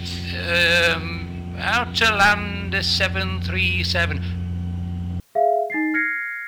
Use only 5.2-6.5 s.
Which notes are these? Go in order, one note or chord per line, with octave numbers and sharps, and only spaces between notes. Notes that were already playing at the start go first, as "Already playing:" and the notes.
G#4 E5 F5
D#4 A6 C7
F6 G#6 A#6 C7 C#7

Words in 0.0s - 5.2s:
Um, how to land a 737.